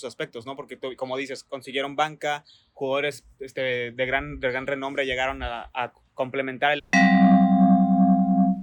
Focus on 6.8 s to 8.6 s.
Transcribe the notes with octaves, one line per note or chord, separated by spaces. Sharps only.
F#3 G3 C4 F5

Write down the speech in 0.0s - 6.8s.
aspectos, ¿no? Porque como dices, consiguieron banca, jugadores este, de, gran, de gran renombre llegaron a complementar el